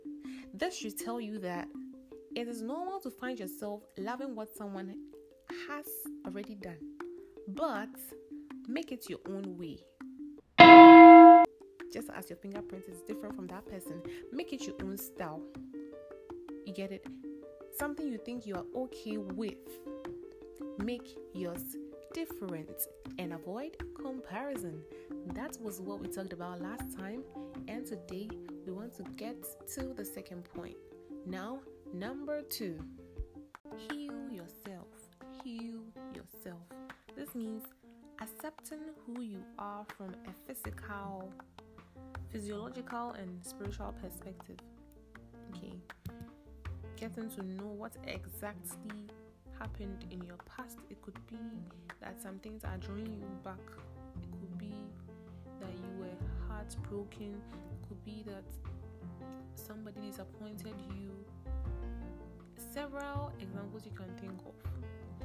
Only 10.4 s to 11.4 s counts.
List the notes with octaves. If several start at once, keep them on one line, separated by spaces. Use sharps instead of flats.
E4 F5